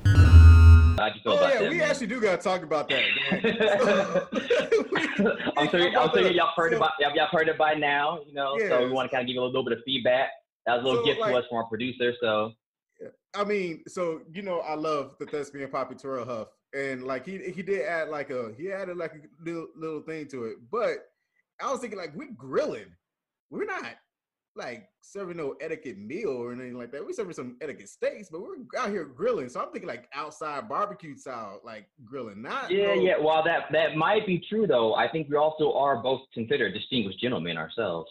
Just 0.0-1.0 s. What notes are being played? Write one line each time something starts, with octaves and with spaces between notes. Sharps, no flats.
G2
F2
E2